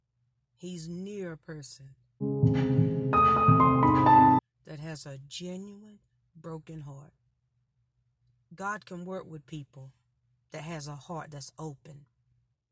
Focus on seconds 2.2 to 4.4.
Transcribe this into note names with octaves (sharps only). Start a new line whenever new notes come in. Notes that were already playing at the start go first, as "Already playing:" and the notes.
Already playing: C#3 G#3
C3
C3
A3 D#6
D#6
C3
C6
G#2 B5
A5
C4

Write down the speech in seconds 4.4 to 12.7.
that has a genuine broken heart. God can work with people that has a heart that's open,